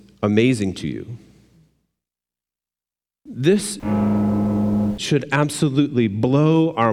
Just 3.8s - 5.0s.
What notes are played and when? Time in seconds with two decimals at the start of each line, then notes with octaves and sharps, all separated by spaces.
3.83 G#2 F#3